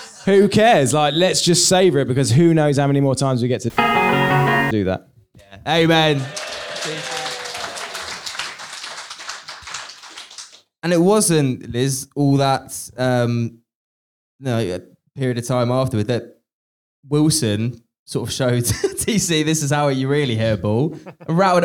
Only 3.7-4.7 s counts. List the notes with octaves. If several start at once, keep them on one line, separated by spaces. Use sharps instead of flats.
A#3 G#4
F#3 G#4
B4
C#3 A#4
C#3 F#4
A#3 F4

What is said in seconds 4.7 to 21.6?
do that. Amen. And it wasn't, Liz, all that um, no, a period of time afterward that Wilson sort of showed TC this is how you really hit a ball and routed